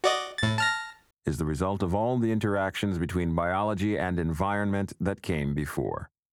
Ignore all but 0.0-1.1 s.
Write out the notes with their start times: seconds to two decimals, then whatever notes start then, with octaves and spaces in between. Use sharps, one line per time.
0.04 F#4 D5 D#5
0.38 A2 A6
0.58 A5 F6 A#6